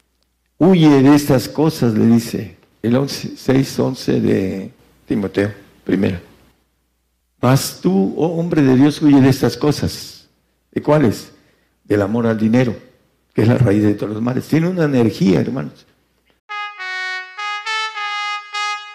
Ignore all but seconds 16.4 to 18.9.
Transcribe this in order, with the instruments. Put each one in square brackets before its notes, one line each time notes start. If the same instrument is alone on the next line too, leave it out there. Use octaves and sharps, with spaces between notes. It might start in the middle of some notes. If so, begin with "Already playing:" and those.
[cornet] G#4
F#4
G#4
A4
G#4
G#4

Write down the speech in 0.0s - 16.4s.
Huye de estas cosas, le dice. El 11, 6, 11 de Timoteo, primero. Mas tú, oh hombre de Dios, huye de estas cosas. ¿De cuáles? Del amor al dinero, que es la raíz de todos los males. Tiene una energía, hermanos.